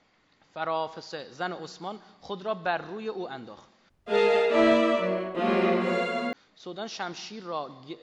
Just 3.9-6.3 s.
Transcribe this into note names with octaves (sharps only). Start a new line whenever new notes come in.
G#3 G#4 A#4 D#5 F5 A5
A#3 E4 A#4 D5 E5
F#3
F3 F#3 G#3 A#3 F4 G4
A3 B3 C#5 F5